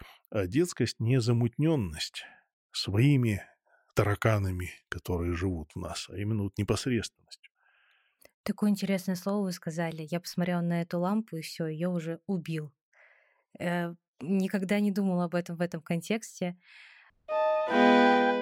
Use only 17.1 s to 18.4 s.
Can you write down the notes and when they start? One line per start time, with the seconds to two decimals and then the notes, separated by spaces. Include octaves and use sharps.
17.29 D#5 A5
17.70 G#3 B3 F4 B4 G5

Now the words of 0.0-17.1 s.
а детскость незамутненность своими тараканами, которые живут в нас, а именно вот непосредственностью. Такое интересное слово вы сказали. Я посмотрела на эту лампу, и все, ее уже убил. Э, никогда не думала об этом в этом контексте.